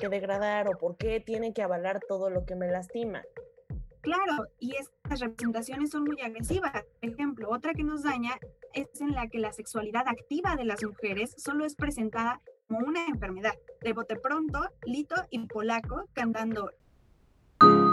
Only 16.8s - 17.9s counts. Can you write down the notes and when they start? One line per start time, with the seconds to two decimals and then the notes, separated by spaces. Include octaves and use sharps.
17.61 G#2 C#3 F3 D#6